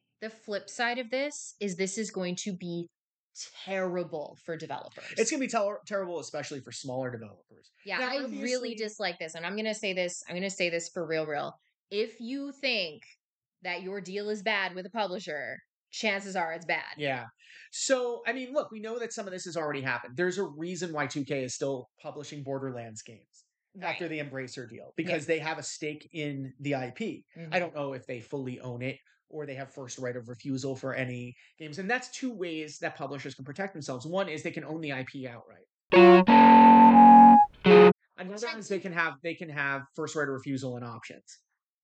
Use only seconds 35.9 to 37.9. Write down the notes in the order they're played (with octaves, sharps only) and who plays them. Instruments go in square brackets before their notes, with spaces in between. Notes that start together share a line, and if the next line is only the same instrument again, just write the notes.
[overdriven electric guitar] F#3 C#5 [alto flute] F4
[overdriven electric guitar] A#3 C#4 [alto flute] A5
[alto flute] G#5
[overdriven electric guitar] F#3 F4 [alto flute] G#4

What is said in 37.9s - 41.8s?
Another is they can have they can have first right of refusal and options.